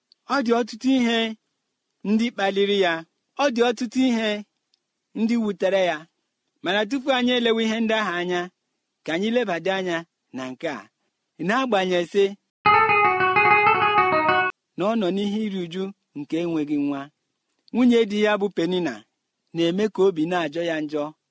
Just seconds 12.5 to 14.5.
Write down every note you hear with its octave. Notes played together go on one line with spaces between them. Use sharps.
G#4
A4
G#4
F#4
F#4
G#4
F#4
G#4
A4
F#4
G#4
F#4
D#4
F#4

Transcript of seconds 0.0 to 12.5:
Ọ dị ọtụtụ ihe ndị kpaliri ya. Ọ dị ọtụtụ ihe ndị wutere ya. Mana tupu anyị elewe ihe ndị ahụ anya ka anyị lebada anya na nke a. Na-agbanyesị